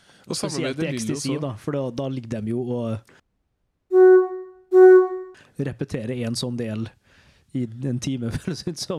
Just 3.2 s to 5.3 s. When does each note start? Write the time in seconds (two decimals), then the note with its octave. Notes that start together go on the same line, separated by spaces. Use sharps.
3.91 F#4
4.72 F#4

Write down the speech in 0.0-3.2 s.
Og Spesielt i XTC, da, for da, da ligger de jo og